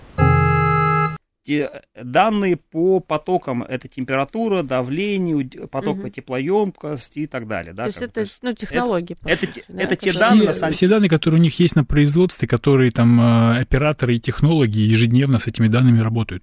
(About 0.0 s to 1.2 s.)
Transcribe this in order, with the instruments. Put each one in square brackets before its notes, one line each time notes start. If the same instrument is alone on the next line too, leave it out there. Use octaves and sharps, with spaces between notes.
[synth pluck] F2 C3 [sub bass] D#3 [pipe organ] G#4 E6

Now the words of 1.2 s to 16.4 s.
Данные по потокам, это температура, давление, поток угу. теплоемкость и так далее. Да, то есть это бы, ну, технологии. Это, это, да, это те данные... Все, все данные, которые у них есть на производстве, которые там э, операторы и технологии ежедневно с этими данными работают.